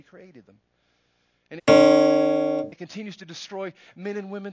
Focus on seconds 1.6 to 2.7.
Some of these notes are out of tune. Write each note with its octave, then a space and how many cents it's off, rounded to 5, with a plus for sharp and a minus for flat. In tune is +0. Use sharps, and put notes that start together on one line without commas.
D#3 -40 C#4 +0